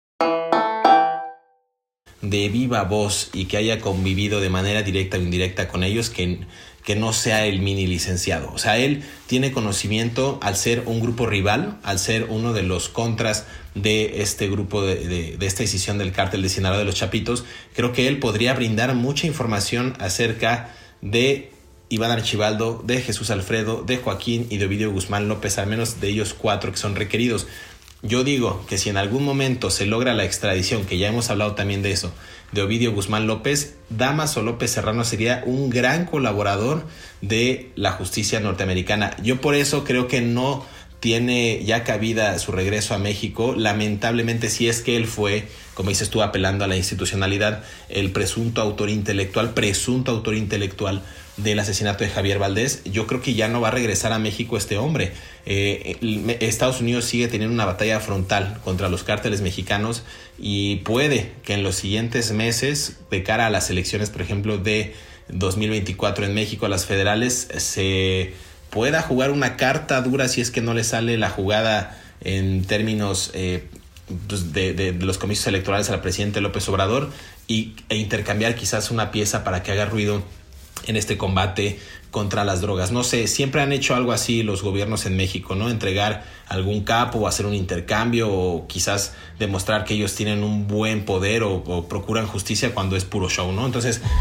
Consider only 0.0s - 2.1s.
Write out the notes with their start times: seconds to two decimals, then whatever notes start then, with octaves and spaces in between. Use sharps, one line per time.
0.21 E3
0.52 A3
0.85 E3 G5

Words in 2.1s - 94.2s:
de viva voz y que haya convivido de manera directa o indirecta con ellos que, que no sea el mini licenciado. O sea, él tiene conocimiento al ser un grupo rival, al ser uno de los contras de este grupo, de, de, esta decisión del cártel de Sinaloa de los Chapitos. Creo que él podría brindar mucha información acerca de Iván Archibaldo, de Jesús Alfredo, de Joaquín y de Ovidio Guzmán López, al menos de ellos cuatro que son requeridos. Yo digo que si en algún momento se logra la extradición, que ya hemos hablado también de eso, de Ovidio Guzmán López, Damaso López Serrano sería un gran colaborador de la justicia norteamericana. Yo por eso creo que no tiene ya cabida su regreso a México. Lamentablemente, si es que él fue, como dices tú, apelando a la institucionalidad, el presunto autor intelectual, presunto autor intelectual del asesinato de Javier Valdés, yo creo que ya no va a regresar a México este hombre. Eh, Estados Unidos sigue teniendo una batalla frontal contra los cárteles mexicanos y puede que en los siguientes meses, de cara a las elecciones, por ejemplo, de 2024 en México, a las federales, se pueda jugar una carta dura si es que no le sale la jugada en términos eh, pues, de, los comicios electorales al presidente López Obrador y, e intercambiar quizás una pieza para que haga ruido en este combate contra las drogas. No sé, siempre han hecho algo así los gobiernos en México, ¿no? Entregar algún capo hacer un intercambio o quizás demostrar que ellos tienen un buen poder o, procuran justicia cuando es puro show, ¿no? Entonces,